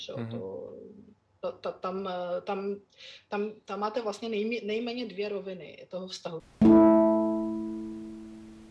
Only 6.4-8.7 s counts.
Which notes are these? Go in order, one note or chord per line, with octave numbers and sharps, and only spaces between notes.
A3 E4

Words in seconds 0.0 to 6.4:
Že? Mm-hmm. To, ta, tam, tam, tam, tam máte vlastně nejmí, nejméně dvě roviny toho vztahu.